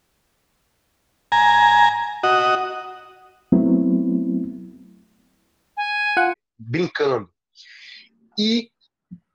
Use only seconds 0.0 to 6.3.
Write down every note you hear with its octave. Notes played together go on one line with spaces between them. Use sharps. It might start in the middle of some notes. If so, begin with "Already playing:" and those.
G#5 A#5
F#4 D#5
F#3 A3 B3 C4 E4
G#5
F4 F#5